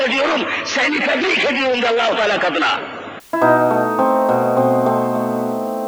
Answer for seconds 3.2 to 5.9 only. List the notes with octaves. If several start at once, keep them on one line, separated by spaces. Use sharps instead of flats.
E4
B2 D#4
A3
A3 C4
B2
B2 C4
A3 C4
A3